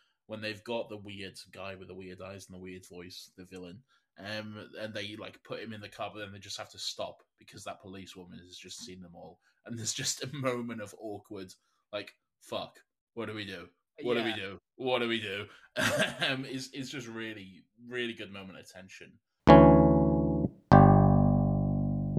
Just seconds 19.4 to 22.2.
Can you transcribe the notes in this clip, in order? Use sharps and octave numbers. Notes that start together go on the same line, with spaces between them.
D2 E3 C#4
G1 G4